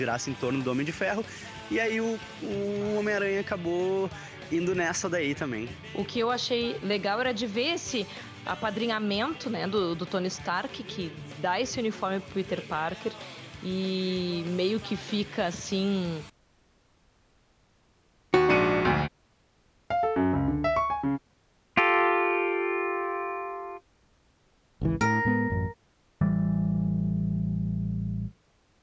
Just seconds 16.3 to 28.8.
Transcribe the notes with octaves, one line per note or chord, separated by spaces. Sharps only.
D#2 F#4
A#1 G#2 D4 C#7 D#7
D2
F5
A4
F#2
C#2
D3
E5
C#6
G#5
C#3
F4 G4 A4
G#1 C#2 E3
A2 A#4
A2 G#3 B3
A1 F#2
A1 E3 G3